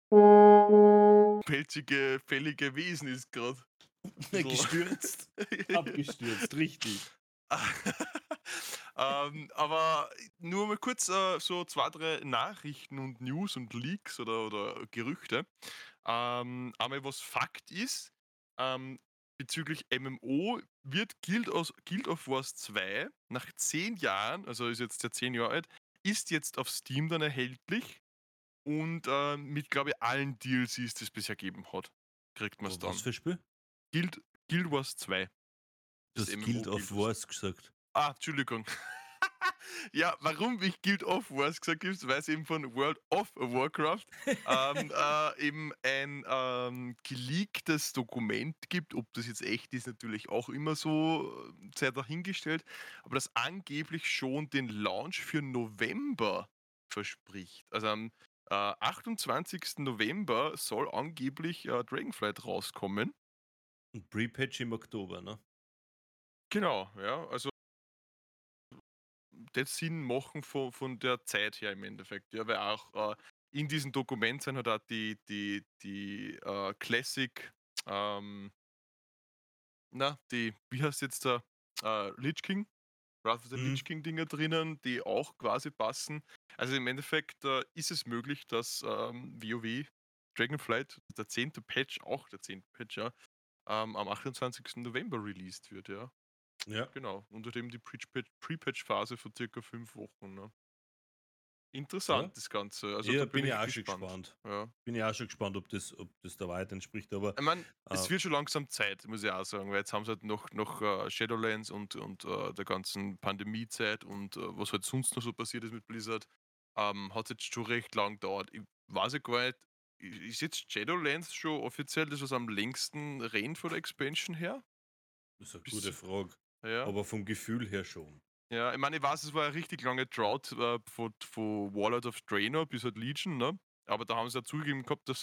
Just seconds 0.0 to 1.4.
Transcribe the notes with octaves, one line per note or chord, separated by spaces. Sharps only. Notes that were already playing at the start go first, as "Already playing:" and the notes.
G#3
G#3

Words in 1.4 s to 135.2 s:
pelzige, fällige Wesen ist grad Gestürzt. Abgestürzt, richtig. Ähm, aber nur mal kurz, äh, so 2, 3 Nachrichten und News und Leaks oder oder Gerüchte. Ähm, einmal was Fakt ist, ähm, bezüglich MMO wird Guild aus Guild of Wars 2 nach 10 Jahren, also ist jetzt ja 10 Jahre alt, ist jetzt auf Steam dann erhältlich und, äh, mit, glaube ich, allen DLCs, die es bisher gegeben hat, kriegt Wa was dann. für ein Spiel? Guild Guild Wars 2. Du Das MMO Guild of Guild Wars. Gesagt. Ah, Entschuldigung. Ja, warum ich Guild of Wars gesagt habe, weil's eben von World of Warcraft, ähm, äh, eben ein, ähm, geleaktes Dokument gibt. Ob das jetzt echt ist, natürlich auch immer so, äh, sei dahingestellt, aber das angeblich schon den Launch für November verspricht. Also am, äh, 28. November soll angeblich, äh, Dragonflight rauskommen. 'N Pre-Patch im Oktober, ne? Genau, ja, also das Sinn machen von von der Zeit her im Endeffekt, ja, weil auch, äh, in diesem Dokument sind halt auch die die die, äh, Classic, ähm na, die wie heißt jetzt der, äh, Lich King? Wrath of the Mhm. Lich King Dinger drinnen, die auch quasi passen. Also, im Endeffekt, äh, ist es möglich, dass, ähm, WoW Dragonflight, der 10. Patch auch der 10. Patch, ja, ähm, am 28. November released wird, ja. Ja. Genau. Unter dem die Pre-Patch-Phase von circa fünf Wochen. Ne? Interessant, Ja. das Ganze. Also ja, da bin bin ich ich auch schon gespannt. gespannt. Ja. Bin ich auch schon gespannt, ob das, ob das der Wahrheit entspricht. Aber Ich meine, es äh, wird schon langsam Zeit, muss ich auch sagen, weil jetzt haben sie halt noch, noch äh, Shadowlands und, und äh, der ganzen Pandemiezeit und äh, was halt sonst noch so passiert ist mit Blizzard, ähm, hat jetzt schon recht lang gedauert. Ich weiß ja gar nicht, ist jetzt Shadowlands schon offiziell das, was am längsten rennt von der Expansion her? das ist eine Bist gute Frage. Ja. Aber vom Gefühl her schon. Ja, ich meine, ich weiß, es war eine richtig lange Drought äh, von, von Warlord of Draenor bis halt Legion, ne? Aber da haben sie ja zugegeben gehabt, dass